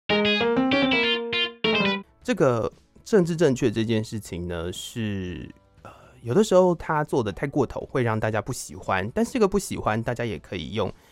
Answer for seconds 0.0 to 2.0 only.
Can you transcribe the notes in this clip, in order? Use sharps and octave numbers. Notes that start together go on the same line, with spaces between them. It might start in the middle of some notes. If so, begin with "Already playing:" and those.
G#3 A#4
G#4
A#3
C4
C#4 G4
C4
A#3 E4
F4
F4
A3 A#4
G#3
C5
G3
B4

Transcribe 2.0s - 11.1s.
这个政治正确这件事情呢，是呃有的时候他做的太过头，会让大家不喜欢。但是这个不喜欢，大家也可以用。